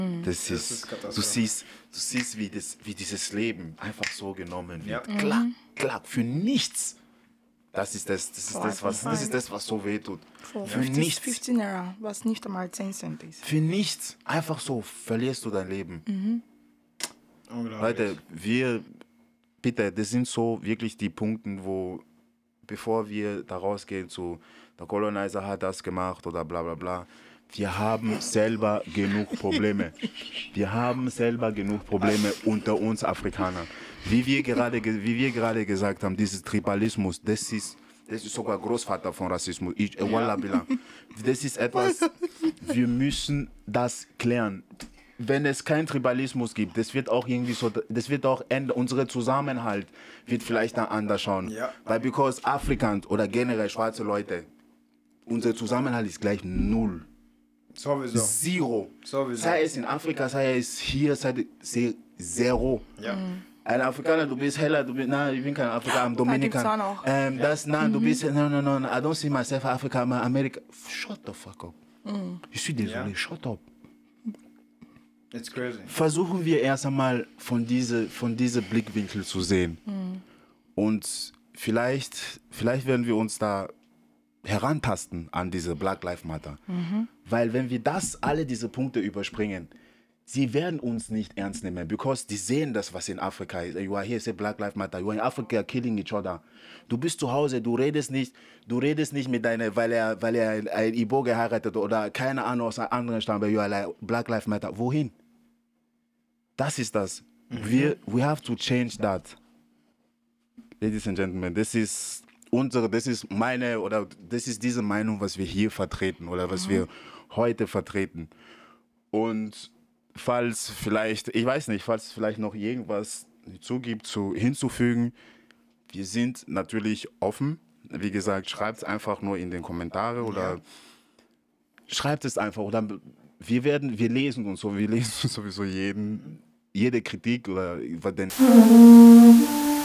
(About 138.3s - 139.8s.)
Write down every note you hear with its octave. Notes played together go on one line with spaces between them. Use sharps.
C4
A#3
A3
A#3
D4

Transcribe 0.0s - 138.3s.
Das, ist, ist du siehst, du siehst, wie, das, wie dieses Leben einfach so genommen wird. Ja. Klack, klack, für nichts. Das ist das, das ist das, was, das ist das, was so wehtut. Für Für 50, nichts. 15 Naira, was nicht einmal 10 Cent ist. Für nichts. Einfach so verlierst du dein Leben. Unglaublich. Leute, wir, bitte, das sind so wirklich die Punkte, wo, bevor wir da rausgehen zu, der Colonizer hat das gemacht oder bla bla bla, wir haben selber genug Probleme. Wir haben selber genug Probleme unter uns Afrikanern. Wie wir gerade, ge- wie wir gerade gesagt haben, dieses Tribalismus, das ist, das ist sogar Großvater von Rassismus. Ich, äh, billah. Das ist etwas, wir müssen das klären. Wenn es keinen Tribalismus gibt, das wird auch irgendwie so, das wird auch ändern. Unsere Zusammenhalt wird vielleicht dann anders schauen. Ja. Weil because Afrikans oder generell schwarze Leute, unser Zusammenhalt ist gleich null. Sowieso. Zero. Sowieso. Sei es in Afrika, sei es hier, sei es zero. Ja. Ein Afrikaner, du bist heller, du bist, nein, ich bin kein Afrikaner, I'm gibt's Dominican. auch noch. Ähm, das, nein, du bist, no, no, no, no, I don't see myself Africa, I'm America. Shut the fuck up. Ich suis désolé, Ja. shut up. It's crazy. Versuchen wir erst einmal von diese, von diese Blickwinkel zu sehen. Und vielleicht, vielleicht werden wir uns da herantasten an diese Black Lives Matter. Weil wenn wir das, alle diese Punkte überspringen, sie werden uns nicht ernst nehmen, because die sehen das, was in Afrika ist. You are here, say Black Lives Matter. You are in Africa killing each other. Du bist zu Hause, du redest nicht, du redest nicht mit deiner, weil er, weil er ein Ibo geheiratet oder keine Ahnung aus einem anderen Stamm, but you are like Black Lives Matter. Wohin? Das ist das. Wir, we have to change that. Ladies and Gentlemen, das ist unsere, das ist meine oder das ist diese Meinung, was wir hier vertreten oder was wir heute vertreten. Und falls vielleicht, ich weiß nicht, falls vielleicht noch irgendwas zugibt, zu, hinzufügen, wir sind natürlich offen. Wie gesagt, schreibt es einfach nur in den Kommentare oder schreibt es einfach oder wir werden, wir lesen uns so, wir lesen sowieso jeden, jede Kritik oder was den